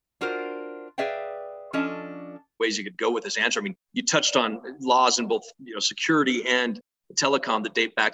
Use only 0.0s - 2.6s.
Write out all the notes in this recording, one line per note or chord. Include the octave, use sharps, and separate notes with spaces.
D4 F4 F#4 A#4 C5
G#4 B4 D5 E5 F5 G5
F3 C#4 D4 A4 D#5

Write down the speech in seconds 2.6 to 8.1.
ways you could go with this answer. I mean, you touched on laws in both you know security and telecom that date back